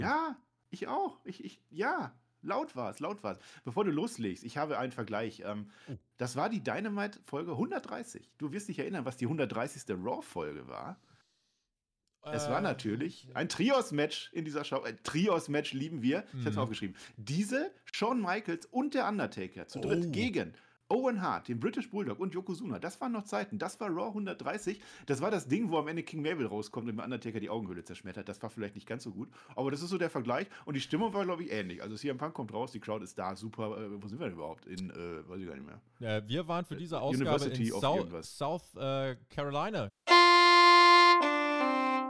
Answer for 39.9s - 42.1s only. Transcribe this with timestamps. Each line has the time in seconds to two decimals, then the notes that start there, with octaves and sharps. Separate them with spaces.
40.09 F4
41.23 D4
41.61 C4